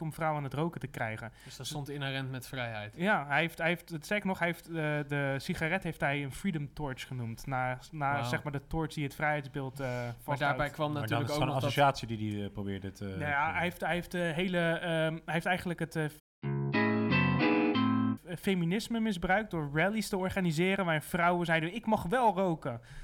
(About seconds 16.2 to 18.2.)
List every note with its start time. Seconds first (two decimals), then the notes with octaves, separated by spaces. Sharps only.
16.43 C#2
16.74 A2 C#4 E4 G#4 D#5
17.09 F#2 C#3 B3 C5 A5
17.39 A#3 B3 D4 D#4 G#4 B4
17.74 A2 C4 C6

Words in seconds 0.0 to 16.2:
om vrouwen aan het roken te krijgen. Dus dat stond inherent met vrijheid. Ja, hij heeft, hij heeft het zeg nog, hij heeft uh, de sigaret heeft hij een freedom torch genoemd. Naar, naar wow. zeg maar de torch die het vrijheidsbeeld uh, Maar daarbij kwam maar natuurlijk ook nog een associatie dat, die hij probeerde te... Nou ja, hij heeft, hij heeft de hele, um, hij heeft eigenlijk het